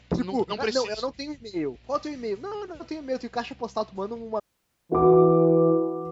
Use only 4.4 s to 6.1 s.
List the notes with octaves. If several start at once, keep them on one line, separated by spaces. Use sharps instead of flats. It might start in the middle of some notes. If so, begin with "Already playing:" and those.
E3 F#4 D6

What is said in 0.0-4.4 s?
Tipo, não, não ah, precisa. eu não tenho e-mail. Qual é o teu e-mail? Não, não, eu tenho e-mail, eu tenho caixa postal, tu manda uma.